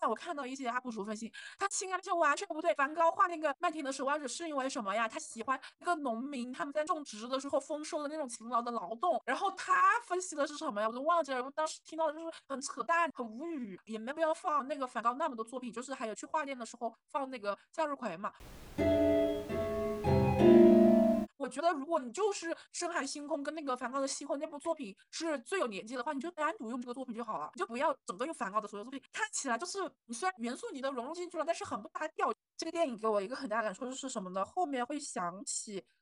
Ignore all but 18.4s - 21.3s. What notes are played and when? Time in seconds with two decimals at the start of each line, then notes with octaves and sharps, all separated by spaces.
18.78 D4 G#4 E5
19.49 A3 G#4
20.04 A2 C3 G3 G#5
20.39 G#3 A#3 D4 E4 F4